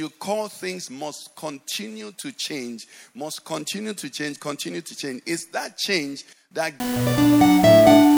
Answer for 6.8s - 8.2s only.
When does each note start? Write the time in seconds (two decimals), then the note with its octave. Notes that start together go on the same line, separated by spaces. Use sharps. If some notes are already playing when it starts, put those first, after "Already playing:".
Already playing: B3
6.96 B2
7.07 D5
7.18 D4
7.40 F#3 F#5
7.63 A2 E5
7.87 D4 F#5